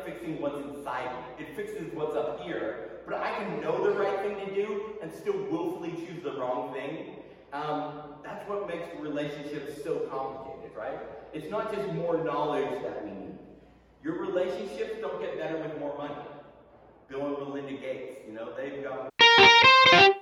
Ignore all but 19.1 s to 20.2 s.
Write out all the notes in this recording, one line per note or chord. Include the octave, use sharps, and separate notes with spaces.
A#4
G4
A#4
C5
C5
F4
G4